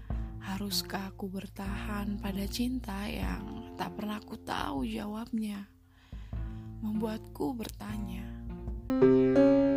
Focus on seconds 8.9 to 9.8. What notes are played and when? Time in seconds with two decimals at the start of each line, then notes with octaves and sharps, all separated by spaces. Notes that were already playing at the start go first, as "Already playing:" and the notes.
Already playing: C4
9.02 C3
9.36 C#4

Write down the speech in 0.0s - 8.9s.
Haruskah aku bertahan pada cinta yang tak pernah ku tahu jawabnya? Membuatku bertanya,